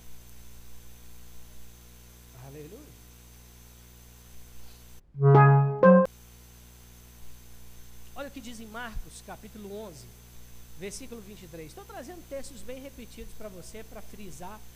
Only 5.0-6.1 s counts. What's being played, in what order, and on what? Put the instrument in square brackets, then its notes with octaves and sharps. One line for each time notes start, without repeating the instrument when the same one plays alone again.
[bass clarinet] C#3
[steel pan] G#4
[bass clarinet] F#3 [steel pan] C5